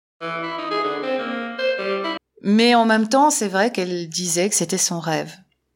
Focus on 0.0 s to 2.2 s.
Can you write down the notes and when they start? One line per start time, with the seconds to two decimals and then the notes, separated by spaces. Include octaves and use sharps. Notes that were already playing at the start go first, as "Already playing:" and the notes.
0.22 E3
0.43 E4
0.58 D#4
0.71 G#4
0.84 D3
1.03 C4
1.19 A#3
1.58 C5
1.78 G3
2.04 E4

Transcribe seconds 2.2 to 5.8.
mais en même temps, c'est vrai qu'elle disait que c'était son rêve.